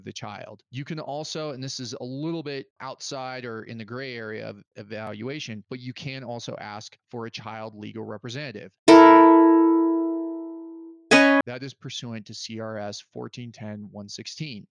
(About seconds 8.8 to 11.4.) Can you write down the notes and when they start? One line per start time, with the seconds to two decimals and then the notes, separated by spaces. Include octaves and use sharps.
8.88 E4 A4 A#4
11.11 C#4 B4 D#5 G#5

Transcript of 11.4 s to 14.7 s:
That is pursuant to CRS 1410 116.